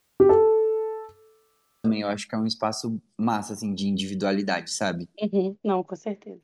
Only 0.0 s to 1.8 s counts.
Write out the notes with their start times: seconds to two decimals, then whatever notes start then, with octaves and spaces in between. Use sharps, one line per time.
0.20 G4
0.29 A4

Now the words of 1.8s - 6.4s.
também, eu acho que é um espaço massa, assim, de individualidade, sabe? Uhum, não, com certeza.